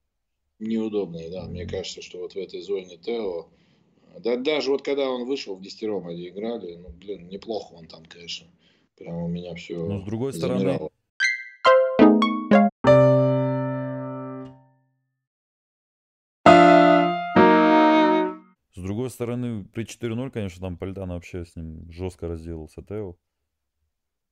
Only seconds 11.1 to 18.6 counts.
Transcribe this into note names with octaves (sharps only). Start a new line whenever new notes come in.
G6 G#6 B6 C7
C5 E5 C6 F6
A3 B3 D#4 G#4
C#6
G#3 C#5 F5
C3 D5
F3 D4 E5 F5 D#6
F#3 A#3 D#4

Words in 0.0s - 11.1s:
Неудобные, да. Мне кажется, что вот в этой зоне Тео, да, даже вот когда он вышел в десятером они играли, ну, блин, неплохо он там, конечно. Прямо у меня все Но с другой замирало.